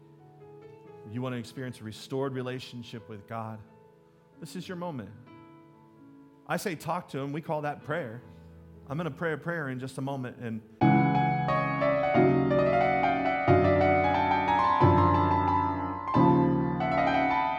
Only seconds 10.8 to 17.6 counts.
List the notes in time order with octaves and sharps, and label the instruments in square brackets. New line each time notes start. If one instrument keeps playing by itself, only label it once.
[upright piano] C#2 C#3 E3 G#3 [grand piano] F#5 G#5
[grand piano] F#5 G#5
C#5 D#5
D5 E5
F#5
[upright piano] D#2 C#3 F#3 [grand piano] D#5 F5
[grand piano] D5
D#5
E5
F5
E5 F#5
F5 G5
E5 F#5
[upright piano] F#2 D3 F#3 [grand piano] D#5 F5
[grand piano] D5 E5
E5 F#5
G#5
G5 A5
G5 A5
G#5 A#5
C6
A5 B5
[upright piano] F#2 D3 F3 [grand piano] A5 B5
[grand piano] A#5 C6
A5 B5
A5 B5
A5 B5
C6
[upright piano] D#2 C#3 F3 [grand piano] A5 B5
[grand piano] E5 F#5
E5
D#5 F5
G5
E5 F#5
A5 B5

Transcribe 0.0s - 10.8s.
You want to experience a restored relationship with God, this is your moment. I say talk to Him, we call that prayer. I'm going to pray a prayer in just a moment. And